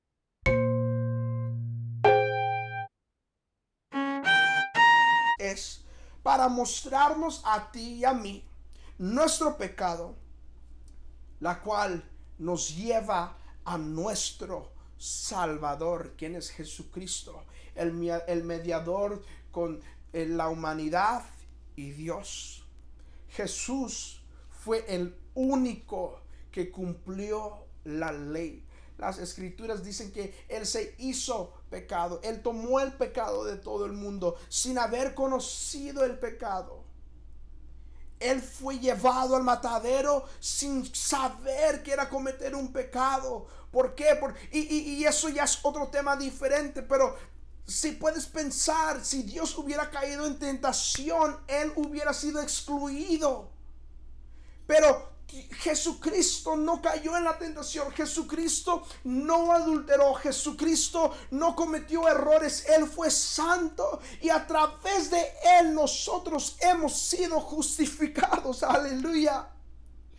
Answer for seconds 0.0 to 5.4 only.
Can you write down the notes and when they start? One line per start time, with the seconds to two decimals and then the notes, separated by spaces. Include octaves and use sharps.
0.46 A#2 C5 C#7
2.04 G#4 C5 G5
3.93 C#4
4.25 G5
4.74 A#5